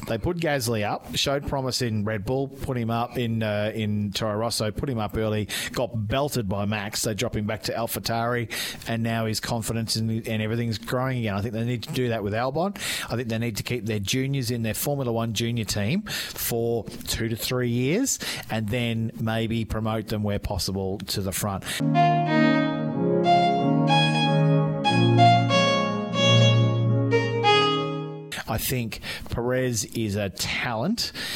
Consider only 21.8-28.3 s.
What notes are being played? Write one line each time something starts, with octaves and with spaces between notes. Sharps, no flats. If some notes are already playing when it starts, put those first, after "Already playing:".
Already playing: D#3 A#3 C#4
F4
D#3 A#3 C#4 D#4
C#3 F3 G#3 C#4
F5
D#3 A#3 C#4
G#5
D#3 G#3 C#4
A#2 F3 C#4 G#5
F5
A#2 F3 G#3 C#5
A#2 F3 G#3 C#4 C#5
A#2 G#3 C#4
A#4
D#3 C#4 G#4